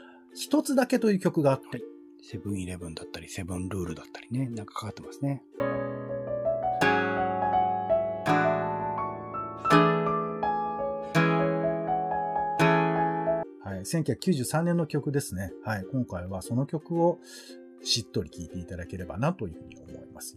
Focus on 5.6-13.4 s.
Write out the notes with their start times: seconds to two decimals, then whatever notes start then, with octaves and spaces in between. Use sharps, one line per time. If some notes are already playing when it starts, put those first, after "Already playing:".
Already playing: B2 G#3 C#4 C#5 D5
5.72 C#5
6.09 C#5
6.27 D5
6.45 E5
6.63 F#5
6.81 G#2 F#3 C#4 G#4 G#5
7.17 F#5
7.42 G#5
7.53 F#5
7.90 E5
8.26 A2 E3 G#3 D4 F#4 F#5
8.44 E5
8.62 A5
8.80 A5
8.98 C#6
9.34 E6
9.65 E6
9.70 E3 A3 D4 G#4 D6
10.06 D6
10.43 G#5
10.79 C#5
11.15 E3 G#3 C#4 G#4 B4
11.39 C#5
11.63 E5
11.87 F#5
12.11 G#5
12.36 G#5
12.59 E3 A3 C#4 G#4 A5
12.96 G#5
13.26 E5